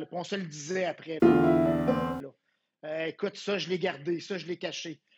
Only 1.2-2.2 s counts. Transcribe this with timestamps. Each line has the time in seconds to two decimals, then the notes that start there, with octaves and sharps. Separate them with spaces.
1.22 E2 D3 F4
1.43 E4
1.65 D4
1.88 C4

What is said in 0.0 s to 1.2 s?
on se le disait après.